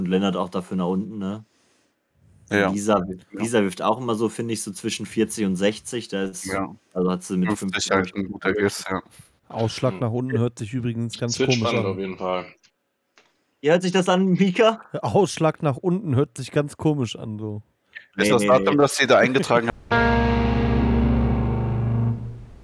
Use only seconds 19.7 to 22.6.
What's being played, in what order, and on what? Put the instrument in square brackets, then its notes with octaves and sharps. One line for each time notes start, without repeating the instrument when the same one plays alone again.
[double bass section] C2 [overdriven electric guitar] A#2 G#3 [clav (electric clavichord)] A#3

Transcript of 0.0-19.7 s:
und Lennart auch dafür nach unten, ne? Ja. Lisa, Lisa wirft auch immer so, finde ich, so zwischen 40 und 60. Da ist, Ja. Also hat sie mit 50 50. halt ein guter Guess, ja. Ausschlag nach unten hört sich übrigens ganz komisch spannend auf an. jeden Fall. Wie hört sich das an, Mika? Ausschlag nach unten hört sich ganz komisch an. So. Ist Nee, das nee, Datum, nee. das Sie da eingetragen